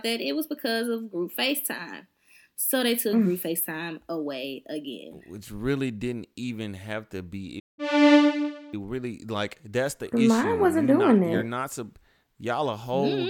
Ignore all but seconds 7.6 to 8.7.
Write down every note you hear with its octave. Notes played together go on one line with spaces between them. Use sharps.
D4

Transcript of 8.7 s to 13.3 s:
It really like that's the Mine issue. Mine wasn't you're doing not, it. You're not sub. Y'all a whole mm.